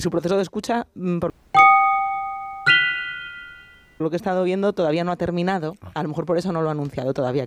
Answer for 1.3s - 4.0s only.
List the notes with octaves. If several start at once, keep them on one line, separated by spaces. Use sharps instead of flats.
G5 D#6 C#7
F6 F#6 B6 D#7 F7 G7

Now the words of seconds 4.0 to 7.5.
lo que he estado viendo, todavía no ha terminado. A lo mejor por eso no lo ha anunciado todavía,